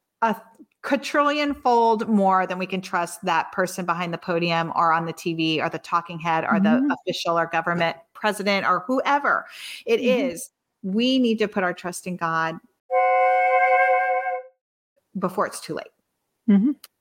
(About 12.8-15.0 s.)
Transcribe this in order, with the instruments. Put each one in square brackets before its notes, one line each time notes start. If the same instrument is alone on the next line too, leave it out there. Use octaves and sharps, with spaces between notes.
[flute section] C5 F#5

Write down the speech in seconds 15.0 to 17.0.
before it's too late. Mhm.